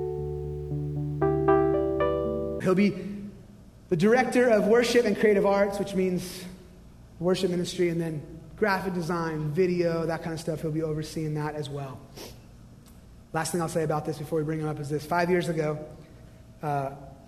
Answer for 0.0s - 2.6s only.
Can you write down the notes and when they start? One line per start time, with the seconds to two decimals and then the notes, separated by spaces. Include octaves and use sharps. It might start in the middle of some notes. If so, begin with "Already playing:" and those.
Already playing: D2 D3 F#4 A4
0.19 D2
0.45 D2
0.71 D3
0.96 D3
1.22 D2 E4 G4
1.47 D2 E4 G4
1.73 D2 D5
1.99 D2 B4 D5
2.25 A3